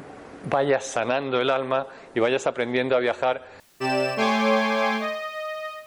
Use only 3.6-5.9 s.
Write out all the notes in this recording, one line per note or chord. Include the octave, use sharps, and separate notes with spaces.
C3 G4 D5 E7
A3 C#5 G5 G#5 C6 D6
D#5